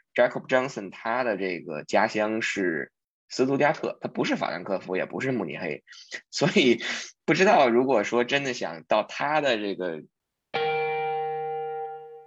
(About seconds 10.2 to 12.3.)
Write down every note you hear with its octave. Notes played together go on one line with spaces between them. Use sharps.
A#4 G5